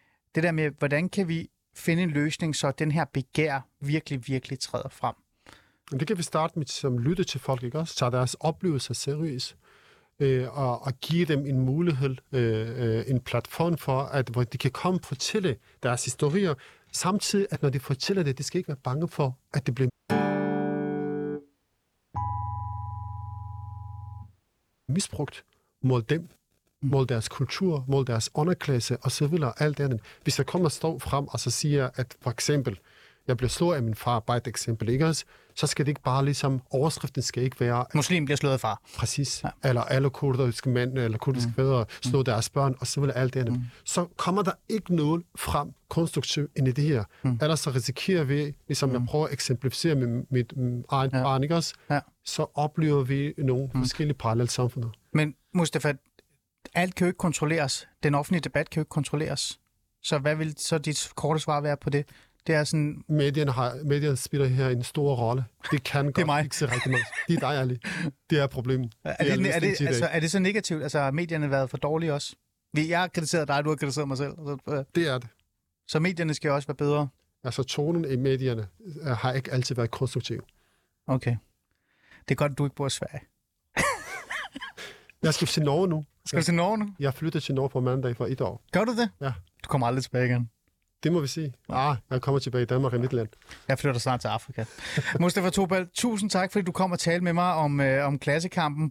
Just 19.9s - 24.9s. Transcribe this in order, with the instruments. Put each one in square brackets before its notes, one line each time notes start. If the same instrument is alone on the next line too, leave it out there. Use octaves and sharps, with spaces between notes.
[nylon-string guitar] D2 D3 G3 D5 G#5
[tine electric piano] F2 A2 G#5 B5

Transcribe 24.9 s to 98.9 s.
misbrugt. Mod dem, mod deres kultur, mod deres underklasse videre, alt det andet. Hvis jeg kommer og står frem og så siger, at for eksempel, jeg bliver slået af min far, bare et eksempel, ikke også? Så skal det ikke bare ligesom, overskriften skal ikke være, Muslim bliver slået af far. Præcis. Ja. Eller alle kurdiske mænd eller kurdiske mm. fædre slå mm. deres børn, og så vil alt det andet. Mm. Så kommer der ikke noget frem konstruktivt ind i det her. Mm. Ellers så risikerer vi, ligesom mm. jeg prøver at eksemplificere med mit mm, eget ja. barn, ikke også? Ja. Så oplever vi nogle mm. forskellige parallelle samfund. Men Mustafa, alt kan jo ikke kontrolleres. Den offentlige debat kan jo ikke kontrolleres. Så hvad vil så dit korte svar være på det? Det er sådan, Medierne, har, medierne spiller her en stor rolle. Det kan godt mig. ikke se rigtig meget. Det er dig, Ali. Det er problemet. er, jeg det, er, lyst det, altså, er det så negativt? Altså har medierne været for dårlige også? Vi- Jeg har kritiseret dig, du har kritiseret mig selv. Øh, Det er det. så medierne skal også være bedre. Altså, tonen i medierne øh, har ikke altid været konstruktiv. Okay. Det er godt, at du ikke bor i Sverige. Jeg skal til Norge nu. Skal du til Norge nu? Jeg flytter til Norge på mandag for et år. Gør du det? Ja. Du kommer aldrig tilbage igen. Det må vi sige. Ah, jeg kommer tilbage i Danmark og Midtland. Jeg flytter snart til Afrika. Mustafa Tobal, tusind tak, fordi du kom og talte med mig om, øh, om klassekampen